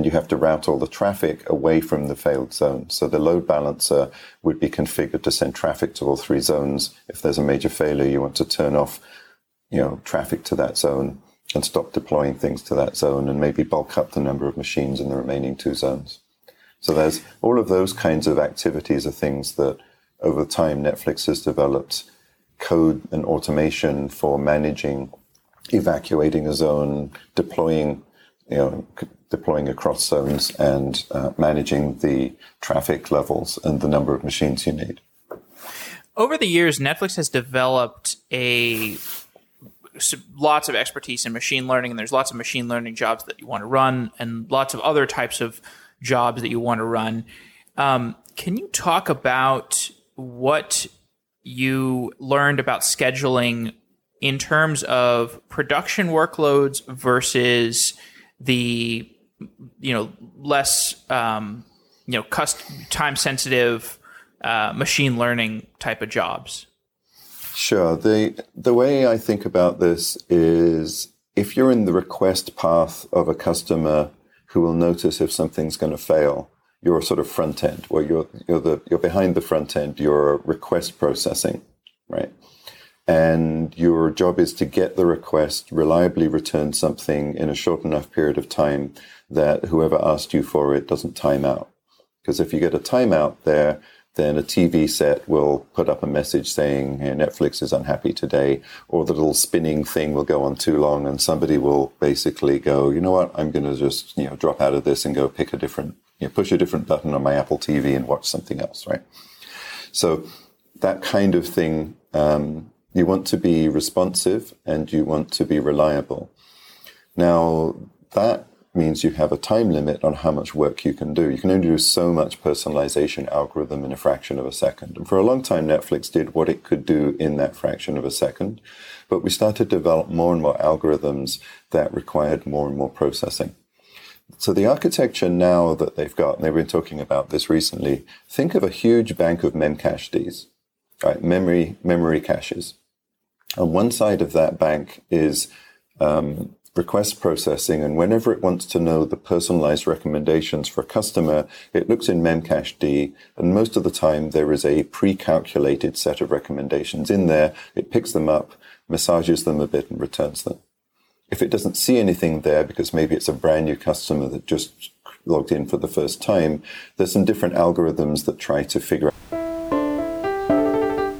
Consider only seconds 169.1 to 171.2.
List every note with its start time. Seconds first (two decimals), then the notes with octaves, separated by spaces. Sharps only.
169.32 E4
169.72 D4 A4 C5 E5 C6
169.98 E4
170.24 G4
170.50 D4 G4 C5 E5
170.57 A4
170.65 G4
170.74 A4
170.81 G4
170.90 A4
170.98 G4